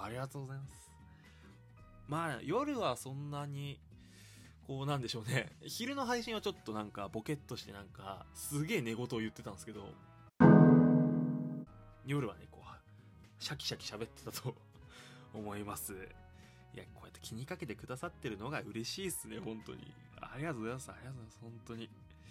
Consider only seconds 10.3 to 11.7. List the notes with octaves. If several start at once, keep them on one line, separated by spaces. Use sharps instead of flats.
D3 E3 G#3 B3